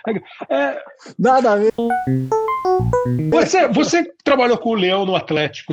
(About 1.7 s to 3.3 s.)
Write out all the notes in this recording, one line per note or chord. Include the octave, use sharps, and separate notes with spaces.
A#3
F#5
C3
A4
C6
F#4
A#1
B4
B2
D#3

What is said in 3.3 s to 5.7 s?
Você, você trabalhou com o Leão no Atlético.